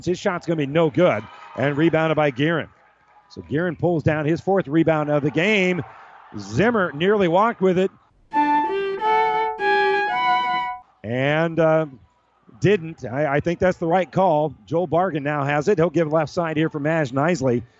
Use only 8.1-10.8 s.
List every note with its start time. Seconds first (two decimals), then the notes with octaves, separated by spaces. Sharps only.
8.33 D4 A5
8.67 G4
9.01 A4 F#5
9.61 G4 G#5
10.10 F#5 B5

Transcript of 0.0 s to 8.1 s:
His shot's going to be no good. And rebounded by Gearin. So Gearin pulls down his fourth rebound of the game. Zimmer nearly walked with it